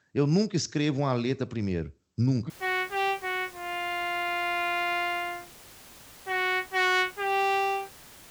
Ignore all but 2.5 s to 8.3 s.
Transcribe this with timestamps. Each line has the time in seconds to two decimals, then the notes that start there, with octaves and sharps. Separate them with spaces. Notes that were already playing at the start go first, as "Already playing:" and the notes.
2.61 F#4
2.92 G4
3.23 F#4
3.53 F4
6.27 F#4
6.74 F#4
7.19 G4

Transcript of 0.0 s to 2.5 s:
Eu nunca escrevo uma letra primeiro. Nunca.